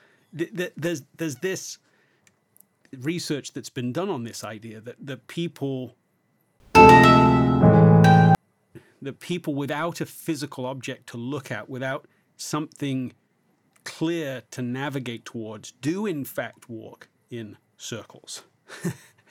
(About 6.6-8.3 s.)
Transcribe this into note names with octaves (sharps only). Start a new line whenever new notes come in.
D2 C3 F3 G#3 A4
D#5
E5
A2 E3 G#3
G5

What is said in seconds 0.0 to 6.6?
th- th- there's there's this research that's been done on this idea that that people